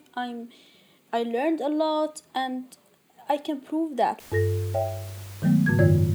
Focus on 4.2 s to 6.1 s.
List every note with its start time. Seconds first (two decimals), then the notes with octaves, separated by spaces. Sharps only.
4.32 G2 A4 A#6
4.74 C#5 E5 G5
5.42 D#3 F#3 G#3 A3 B3
5.66 G#2 C#3 G#6
5.79 F#2 D#3 F4 C#5 D5 G#6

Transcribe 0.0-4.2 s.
I'm i learned a lot and i can prove that.